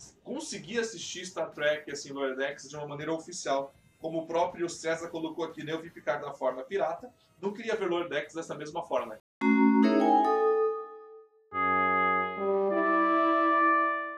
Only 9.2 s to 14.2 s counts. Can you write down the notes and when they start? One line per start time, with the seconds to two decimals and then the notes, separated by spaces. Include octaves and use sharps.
9.41 A3 C#4 F#4 A#5
9.83 D#4 E4 G#4 A#4 C#5 E5
10.00 G5 G#5
10.25 A4 D#6
11.54 F#2 G#4
12.38 G3
12.71 E4 D5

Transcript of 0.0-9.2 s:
conseguir assistir Star Trek assim Lower Decks de uma maneira oficial, como o próprio César colocou aqui, né? Eu vi ficar da forma pirata, não queria ver Lower Decks dessa mesma forma.